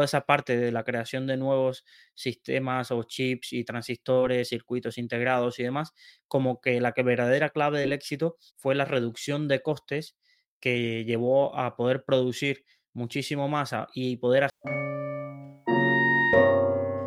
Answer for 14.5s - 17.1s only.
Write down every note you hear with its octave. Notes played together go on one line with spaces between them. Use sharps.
C#3 D5 C#7
C#3 F#3 A#3 F4 A#5
G2 C3 B3 A#4 C#5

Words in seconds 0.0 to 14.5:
esa parte de la creación de nuevos sistemas o chips y transistores, circuitos integrados y demás, como que la verdadera clave del éxito fue la reducción de costes que llevó a poder producir muchísimo más y poder